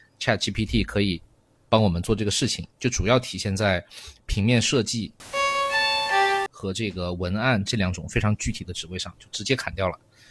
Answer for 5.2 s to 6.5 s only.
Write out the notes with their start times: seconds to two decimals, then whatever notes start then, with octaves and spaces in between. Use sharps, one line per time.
5.34 C#5
5.70 A5
6.11 G4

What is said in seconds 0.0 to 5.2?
Chat GPT 可以 帮我们做这个事情，就主要体现在平面设计。